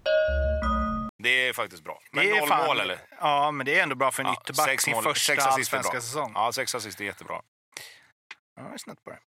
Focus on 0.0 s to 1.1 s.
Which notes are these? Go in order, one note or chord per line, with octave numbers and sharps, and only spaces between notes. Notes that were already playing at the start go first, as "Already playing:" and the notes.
C#5 D#5
C#2
D2
B1 A3 D#6
F1